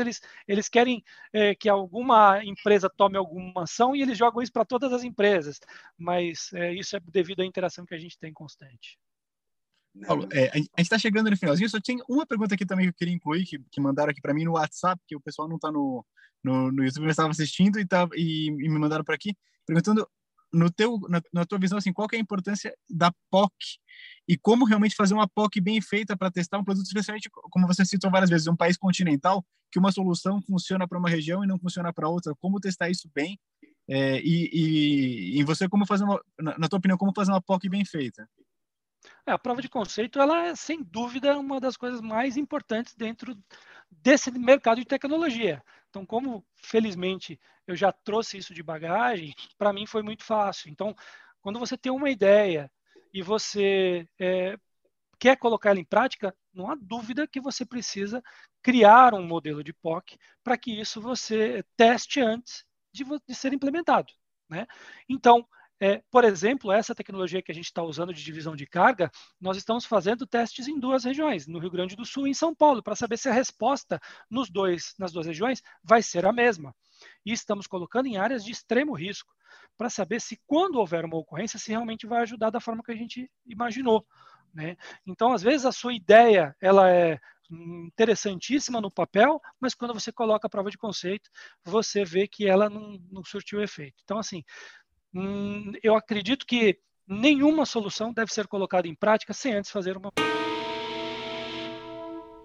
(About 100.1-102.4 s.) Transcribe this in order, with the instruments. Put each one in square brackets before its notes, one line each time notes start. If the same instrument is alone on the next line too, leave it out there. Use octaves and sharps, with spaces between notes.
[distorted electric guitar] B2 A#3 [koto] D#4 [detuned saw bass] E4 [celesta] A4 A#5